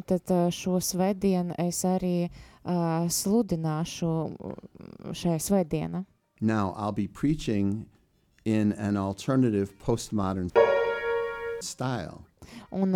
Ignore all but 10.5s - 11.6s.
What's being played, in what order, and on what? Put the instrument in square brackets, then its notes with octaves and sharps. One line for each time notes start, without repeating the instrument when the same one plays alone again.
[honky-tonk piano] A#4 C#5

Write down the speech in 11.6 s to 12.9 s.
style. Un